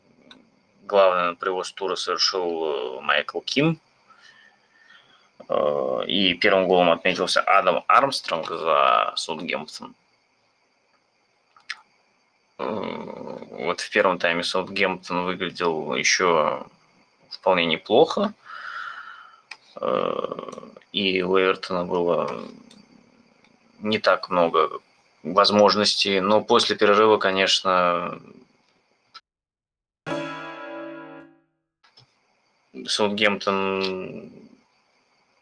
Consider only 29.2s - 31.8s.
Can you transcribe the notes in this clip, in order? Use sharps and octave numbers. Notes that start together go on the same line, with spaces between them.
D#3 C#4 D4 E4